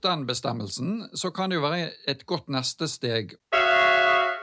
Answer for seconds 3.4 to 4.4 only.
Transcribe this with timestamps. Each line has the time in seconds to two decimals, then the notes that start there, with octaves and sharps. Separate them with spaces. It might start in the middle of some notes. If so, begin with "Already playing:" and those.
3.53 F#4 G#4 C#5 E5 F5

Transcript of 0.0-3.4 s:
den bestemmelsen, så kan det jo være et godt neste steg